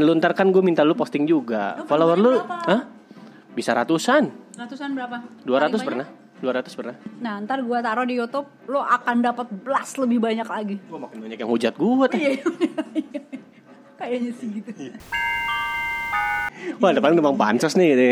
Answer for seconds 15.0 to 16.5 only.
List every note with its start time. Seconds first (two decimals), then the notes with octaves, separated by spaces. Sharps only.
15.12 A#5 G6 G#6 C7 C#7 F7
15.48 D6 G6 G7
15.74 C7
16.13 G#5 D#6 F#6 A6 C#7 F7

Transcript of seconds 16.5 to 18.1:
Wah depan gampang pansos nih gitu ya.